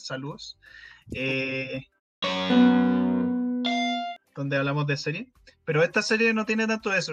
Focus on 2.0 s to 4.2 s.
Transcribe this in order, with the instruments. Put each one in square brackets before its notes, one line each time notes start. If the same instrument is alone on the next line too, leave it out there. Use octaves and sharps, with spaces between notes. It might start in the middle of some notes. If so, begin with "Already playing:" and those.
[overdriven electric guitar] F#2 C#5
[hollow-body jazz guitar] B3
[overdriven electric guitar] F5